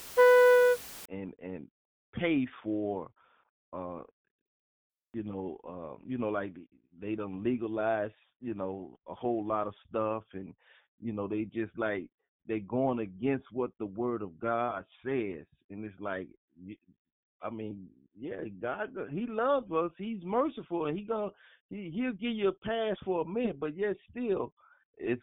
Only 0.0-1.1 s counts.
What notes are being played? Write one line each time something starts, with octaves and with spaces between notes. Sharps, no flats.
B4